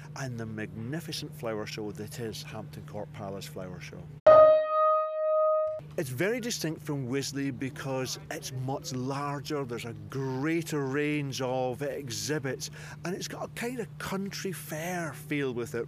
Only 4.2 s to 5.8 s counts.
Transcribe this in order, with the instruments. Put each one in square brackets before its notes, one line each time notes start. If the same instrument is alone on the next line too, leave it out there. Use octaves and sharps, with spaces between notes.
[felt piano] D#5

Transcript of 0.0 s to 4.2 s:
and the magnificent flower show that is Hampton Court Palace Flower Show.